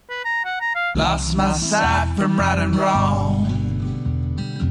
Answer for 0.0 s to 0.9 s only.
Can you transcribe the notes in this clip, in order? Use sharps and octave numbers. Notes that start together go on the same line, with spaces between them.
B4
A#5
F#5
A#5
F5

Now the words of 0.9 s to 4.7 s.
Lost my sight from right and wrong.